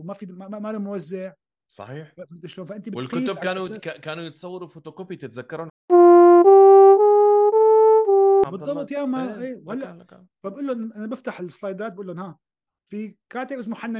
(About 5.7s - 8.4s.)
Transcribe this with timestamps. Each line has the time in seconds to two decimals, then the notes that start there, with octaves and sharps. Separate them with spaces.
5.91 F4
6.45 G4
6.99 G#4
7.52 A4
8.07 G4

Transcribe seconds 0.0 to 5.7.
ما في ما, ما له موزع. صحيح. فهمت شلون؟ فأنت والكتب كانوا كانوا يتصوروا فوتوكوبي تتذكرون